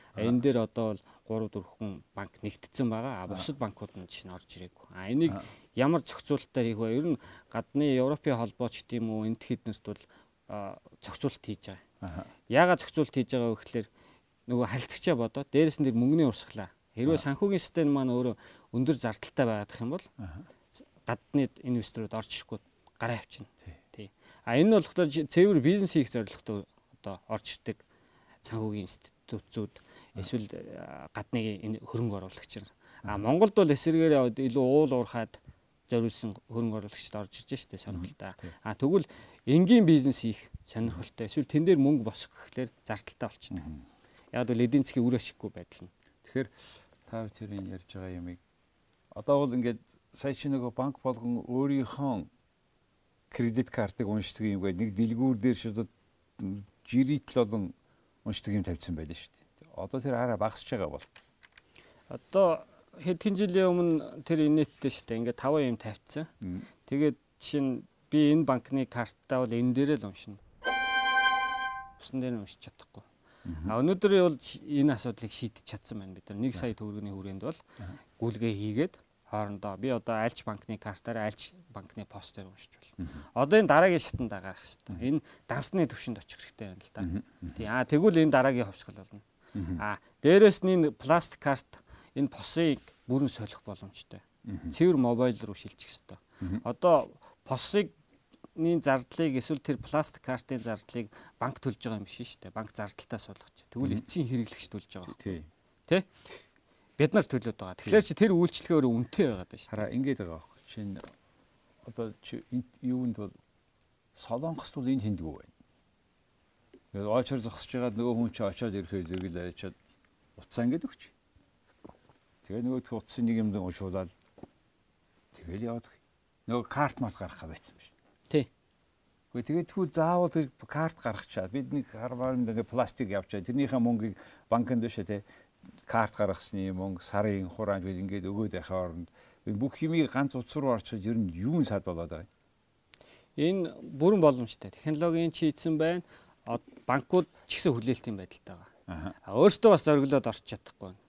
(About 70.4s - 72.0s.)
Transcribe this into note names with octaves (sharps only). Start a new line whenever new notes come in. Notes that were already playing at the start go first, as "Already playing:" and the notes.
G5 C6 G6